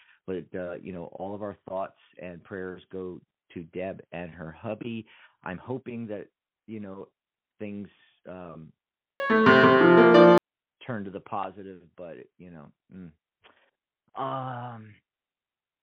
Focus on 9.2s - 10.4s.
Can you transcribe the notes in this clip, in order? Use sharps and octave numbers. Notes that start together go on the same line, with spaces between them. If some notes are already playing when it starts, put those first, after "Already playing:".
Already playing: C#5
A3
C3
C3
F3
A#3
F3 D5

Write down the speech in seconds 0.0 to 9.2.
But uh, you know, all of our thoughts and prayers go to Deb and her hubby. I'm hoping that you know things um,